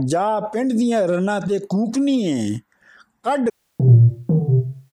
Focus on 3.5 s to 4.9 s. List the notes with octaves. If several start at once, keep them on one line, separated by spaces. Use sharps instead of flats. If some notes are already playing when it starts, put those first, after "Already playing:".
C3
A#2
D#3
D3
C3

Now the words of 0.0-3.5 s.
ਜਾ ਪਿੰਡ ਦੀਆਂ ਰਨਾਂ ਤੇ ਕੂਕਣੀ ਹੈ, ਕੱਢ